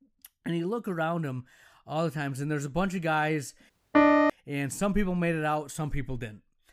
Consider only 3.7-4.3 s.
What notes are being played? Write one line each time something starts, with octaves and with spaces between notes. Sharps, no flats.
D4 D#5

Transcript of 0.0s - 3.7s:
And he looked around him all the times, and there's a bunch of guys,